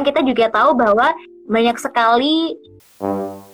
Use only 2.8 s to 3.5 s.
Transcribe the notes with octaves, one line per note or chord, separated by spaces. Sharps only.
G2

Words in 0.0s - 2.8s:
kita juga tahu bahwa banyak sekali